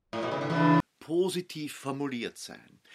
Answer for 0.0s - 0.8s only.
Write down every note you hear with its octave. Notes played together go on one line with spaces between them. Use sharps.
A2
B2
C#3
D3
C#3 E3 D4